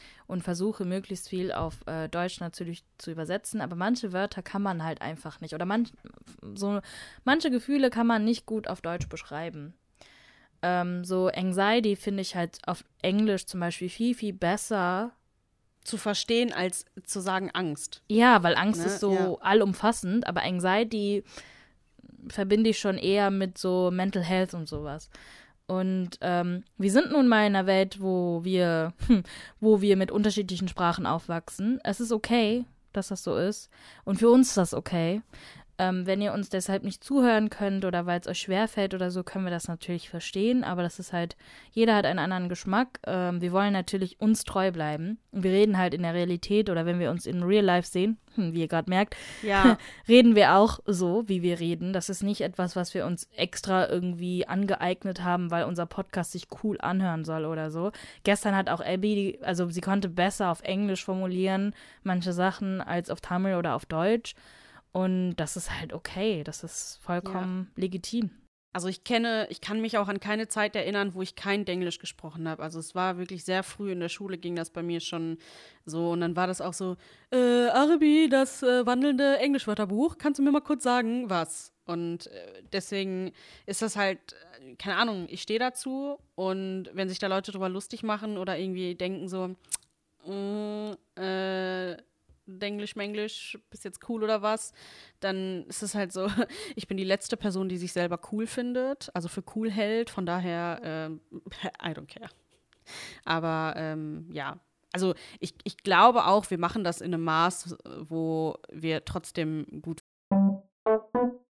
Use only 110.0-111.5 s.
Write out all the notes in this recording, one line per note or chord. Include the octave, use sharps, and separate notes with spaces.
G3
A3
B3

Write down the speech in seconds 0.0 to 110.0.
und versuche möglichst viel auf äh, Deutsch natürlich zu übersetzen, aber manche Wörter kann man halt einfach nicht oder manch, so manche Gefühle kann man nicht gut auf Deutsch beschreiben. Ähm, so Anxiety finde ich halt auf Englisch zum Beispiel viel, viel besser. Zu verstehen, als zu sagen Angst. Ja, weil Angst Ne, ist so ja. allumfassend, aber Anxiety verbinde ich schon eher mit so Mental Health und sowas. Und ähm, wir sind nun mal in einer Welt, wo wir, hm, wo wir mit unterschiedlichen Sprachen aufwachsen. Es ist okay, dass das so ist. Und für uns ist das okay. Ähm, wenn ihr uns deshalb nicht zuhören könnt oder weil es euch schwerfällt oder so, können wir das natürlich verstehen. Aber das ist halt, jeder hat einen anderen Geschmack. Ähm, wir wollen natürlich uns treu bleiben. Und wir reden halt in der Realität oder wenn wir uns in Real Life sehen, hm, wie ihr gerade merkt, Ja, reden wir auch so, wie wir reden. Das ist nicht etwas, was wir uns extra irgendwie angeeignet haben, weil unser Podcast sich cool anhören soll oder so. Gestern hat auch Abby, also sie konnte besser auf Englisch formulieren, manche Sachen, als auf Tamil oder auf Deutsch. Und das ist halt okay. Das ist vollkommen legitim. also ich kenne, ich kann mich auch an keine Zeit erinnern, wo ich kein Denglisch gesprochen habe. Also es war wirklich sehr früh in der Schule ging das bei mir schon so und dann war das auch so, äh, Arabi, das äh, wandelnde Englischwörterbuch, kannst du mir mal kurz sagen, was? Und äh, deswegen ist das halt, äh, keine Ahnung, ich stehe dazu und wenn sich da Leute drüber lustig machen oder irgendwie denken so, mm, äh, Denglisch, Menglisch, bist jetzt cool oder was, dann ist es halt so, ich bin die letzte Person, die sich selber cool findet, also für cool hält, von daher, ähm, I don't care. Aber ähm, ja, also ich, ich glaube auch, wir machen das in einem Maß, wo wir trotzdem gut